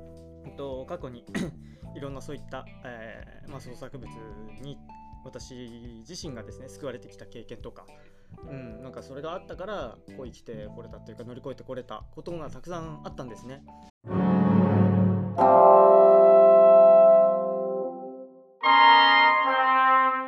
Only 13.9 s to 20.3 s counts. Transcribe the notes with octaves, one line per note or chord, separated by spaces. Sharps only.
D2 G#2 C#3 F#3
F3 G3 C4 E5
B3 C#4 A#4 D#5 A#5 C6
C4